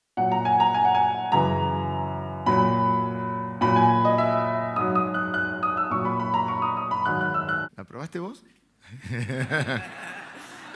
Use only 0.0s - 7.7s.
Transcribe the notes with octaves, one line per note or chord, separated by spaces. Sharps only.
A#2 F#3 F#5
A#5
G#5
A#5
G#5
F#5
G#5
F#2 C#3 E3 A#5
A#2 F#3 B5
A#2 F#3 B5
G#5
D#5
E5
G#2 F#3 D#6
D#6
F#6
F#6
D#6
E6
A#2 F#3 C#6
B5
B5
A#5
C#6
D#6
D#6
B5
G#2 D#3 F#3 F#6
F#6
E6
F#6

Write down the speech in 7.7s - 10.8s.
¿La probaste vos?